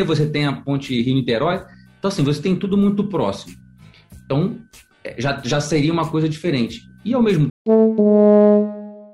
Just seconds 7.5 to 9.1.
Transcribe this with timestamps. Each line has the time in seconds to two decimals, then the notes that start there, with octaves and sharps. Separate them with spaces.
7.67 A3
7.98 G#3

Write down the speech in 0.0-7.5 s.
você tem a ponte Rio-Niterói. Então, assim, você tem tudo muito próximo. Então, é, já, já seria uma coisa diferente. E, ao mesmo